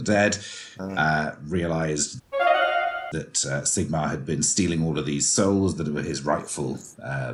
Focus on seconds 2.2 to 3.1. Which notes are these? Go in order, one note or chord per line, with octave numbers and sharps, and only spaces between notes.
C#5
F5
D#5
F#5
F5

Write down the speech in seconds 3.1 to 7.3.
that uh, Sigmar had been stealing all of these souls that were his rightful, uh,